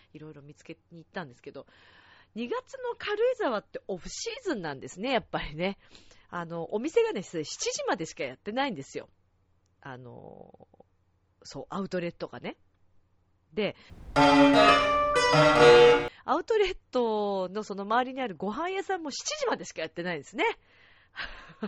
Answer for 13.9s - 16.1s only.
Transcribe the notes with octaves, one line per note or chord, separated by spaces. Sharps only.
C#3
G#3 A#3
D5
B4
D3
A#2 D3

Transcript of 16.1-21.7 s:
アウトレットのその周りにあるご飯屋さんも7時までしかやってないんですね。